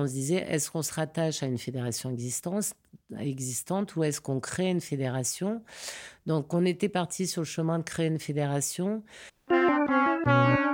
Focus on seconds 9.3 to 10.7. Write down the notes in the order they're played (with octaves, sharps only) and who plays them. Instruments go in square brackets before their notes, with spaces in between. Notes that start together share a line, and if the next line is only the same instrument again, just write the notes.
[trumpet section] C4 [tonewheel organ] F4
[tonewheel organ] D4
[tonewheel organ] C4 [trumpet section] C#4
[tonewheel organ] E4
[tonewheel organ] B2 [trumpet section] C#4
[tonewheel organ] D4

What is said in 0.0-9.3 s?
on se disait est-ce qu'on se rattache à une fédération existante, existante ou est-ce qu'on crée une fédération? Donc, on était parti sur le chemin de créer une fédération.